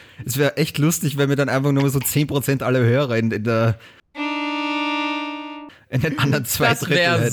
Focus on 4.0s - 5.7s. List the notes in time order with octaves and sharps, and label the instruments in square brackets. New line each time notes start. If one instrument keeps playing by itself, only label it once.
[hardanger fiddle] D4 D#4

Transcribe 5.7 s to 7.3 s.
in den anderen zwei Das Drittel wäre hätten.